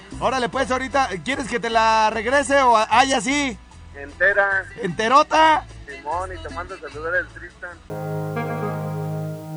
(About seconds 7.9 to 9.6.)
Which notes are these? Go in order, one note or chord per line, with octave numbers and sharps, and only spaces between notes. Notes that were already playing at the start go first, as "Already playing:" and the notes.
Already playing: G#2 D#3
A#3
A#3
G#3
D#3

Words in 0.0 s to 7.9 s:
Órale, pues, ahorita, ¿quieres que te la regrese o hay así? Entera. ¿Enterota? Simón, y te manda a saludar el Tristan.